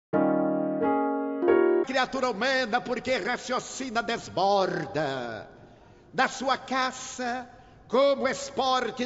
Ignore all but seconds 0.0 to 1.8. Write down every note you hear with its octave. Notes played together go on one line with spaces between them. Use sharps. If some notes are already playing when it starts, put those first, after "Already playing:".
D#3 G3 C#4 F4 D#5
A#3 C#4 G#4
F4
A#3 D#4 G4 A#4 C#5